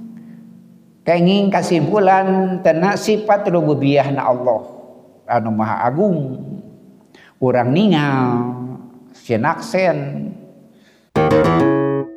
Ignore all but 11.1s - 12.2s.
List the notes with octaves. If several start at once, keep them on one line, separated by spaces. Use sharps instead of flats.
D#2 D#3
D#2 D#3
E2 E3
C#3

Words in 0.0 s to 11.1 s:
kenging kesimpulan tena sifat rububiyah na Allah. Anu maha agung. Orang ningal sinaksen